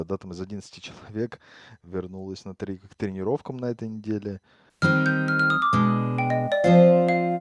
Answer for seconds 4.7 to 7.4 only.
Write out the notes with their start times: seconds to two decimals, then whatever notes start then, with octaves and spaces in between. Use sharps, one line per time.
4.82 D#3 G3 C4 D#4 G4 F6
5.06 G6
5.28 F6
5.39 F6
5.50 D#6
5.62 D6
5.73 B2 G#3 D4
6.18 G5
6.30 D#5
6.52 D5
6.64 F3 C4 F4 C5 F5
7.09 F5